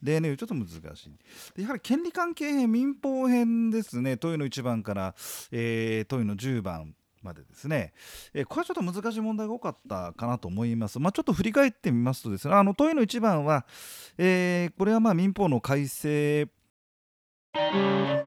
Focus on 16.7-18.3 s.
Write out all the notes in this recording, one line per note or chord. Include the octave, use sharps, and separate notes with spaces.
D#4 D5 G5
C#3 G3 A3 C#5
D5